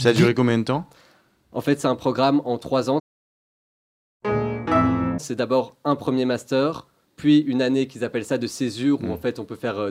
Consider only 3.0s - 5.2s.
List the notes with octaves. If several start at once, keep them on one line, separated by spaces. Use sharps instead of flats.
D2 A#2 G#3
A1 F2 E3 E5